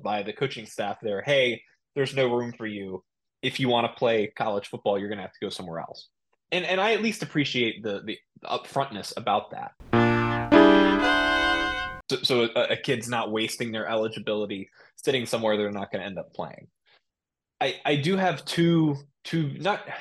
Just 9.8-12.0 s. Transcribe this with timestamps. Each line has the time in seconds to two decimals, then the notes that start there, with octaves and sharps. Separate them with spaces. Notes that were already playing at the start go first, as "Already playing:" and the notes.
9.93 A#2 D4
10.52 G3 D4 E4 G#4
11.01 C5 F#5